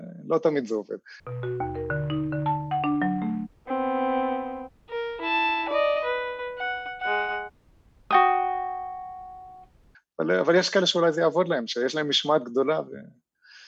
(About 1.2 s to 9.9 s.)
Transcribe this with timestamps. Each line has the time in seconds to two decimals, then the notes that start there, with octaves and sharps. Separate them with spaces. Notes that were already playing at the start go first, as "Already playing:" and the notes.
1.27 B2
1.43 F#4
1.60 D#2
1.75 A#4
1.90 D3
2.10 D#4
2.32 D3
2.46 A5
2.71 F#5
2.84 D4
3.02 F#3
3.22 A3
3.68 B3 C4
4.90 A#4
5.22 E4 A5
5.69 D5 D#5
6.04 B4
6.59 F#5
7.02 G#3 F#5
8.11 F#4 G5 D#6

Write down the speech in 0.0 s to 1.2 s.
לא תמיד זה עובד.